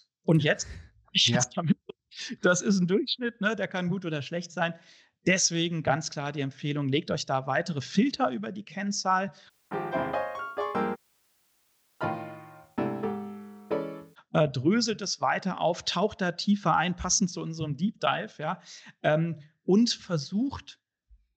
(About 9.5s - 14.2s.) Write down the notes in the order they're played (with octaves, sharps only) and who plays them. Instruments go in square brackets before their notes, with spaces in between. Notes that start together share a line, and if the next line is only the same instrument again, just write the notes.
[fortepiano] G#1 F3 G4
G#1 E2 C3 E4 C5 G5
C5 C#5 D#5 F5 G#5
C#6 F6
G#4 D5 C6 C#6
G2 F3 G#3 A#3 G5 E6
A2 D#3 F4 D#5 B5 F6
G#2 C3 A3 D4 E4
G#2 G4 A4
E3 G#3 C#4 A4 D5 B5